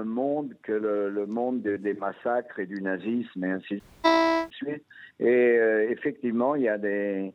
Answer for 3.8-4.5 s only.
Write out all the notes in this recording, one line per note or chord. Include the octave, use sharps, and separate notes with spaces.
E4